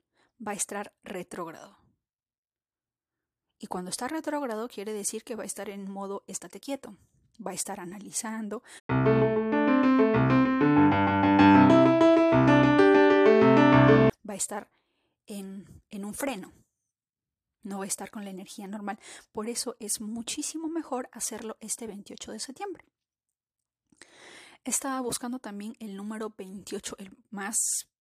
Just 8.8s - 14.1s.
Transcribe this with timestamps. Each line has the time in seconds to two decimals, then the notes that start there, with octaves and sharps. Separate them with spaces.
8.89 C2
9.06 A3
9.21 A3
9.36 A3
9.52 D4
9.67 C4
9.83 C4
9.99 A3
10.14 C2
10.30 C4
10.45 C4
10.61 D3
10.76 G2
10.92 G2
11.07 G2
11.23 G2
11.39 G2
11.54 C3
11.70 E4
11.85 E4
12.01 E4
12.17 E4
12.32 C2
12.47 D4
12.63 D4
12.79 G4
12.94 D4
13.10 G4
13.26 A3
13.41 C3
13.57 D4
13.72 C2
13.88 A3